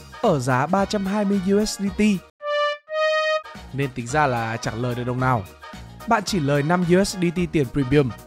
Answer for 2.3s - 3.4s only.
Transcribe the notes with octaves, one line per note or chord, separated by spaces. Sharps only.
D5
D#5